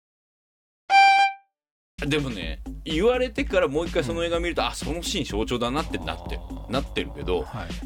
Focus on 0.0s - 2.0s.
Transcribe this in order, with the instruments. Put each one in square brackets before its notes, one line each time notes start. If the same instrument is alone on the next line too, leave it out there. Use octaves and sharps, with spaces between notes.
[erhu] G5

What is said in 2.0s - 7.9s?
でもね言われてからもう一回その映画見ると、あそのシーン象徴だなってなってなってるけど、はい。